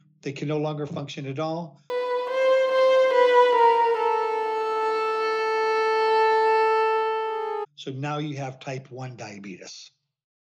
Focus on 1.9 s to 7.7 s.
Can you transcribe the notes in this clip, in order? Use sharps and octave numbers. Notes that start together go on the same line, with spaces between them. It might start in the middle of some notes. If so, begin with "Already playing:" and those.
Already playing: B4
C5
C5
B4
A#4
A4
G#4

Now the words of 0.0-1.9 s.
they can no longer function at all.